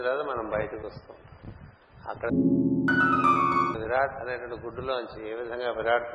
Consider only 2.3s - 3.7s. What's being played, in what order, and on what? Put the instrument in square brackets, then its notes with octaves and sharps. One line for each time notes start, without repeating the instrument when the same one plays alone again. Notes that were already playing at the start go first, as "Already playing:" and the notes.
Already playing: [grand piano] F2 C3 E3 G#3 C#4
[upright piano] F#6
E6
D#6
D6
C#6
C#6